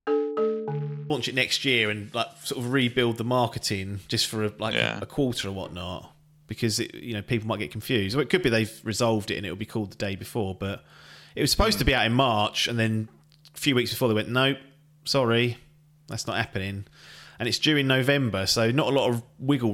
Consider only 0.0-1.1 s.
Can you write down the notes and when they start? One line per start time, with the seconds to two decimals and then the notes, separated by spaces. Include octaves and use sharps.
0.07 D4 A4
0.37 A3 A4
0.68 D3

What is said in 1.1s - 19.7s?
launch it next year and like sort of rebuild the marketing just for a, like Yeah. a, a quarter or whatnot, because it, you know people might get confused. Or it could be they've resolved it and it'll be called the day before, but it was supposed to be out in March, and then a few weeks before they went, nope, sorry, that's not happening. And it's due in November, so not a lot of wiggle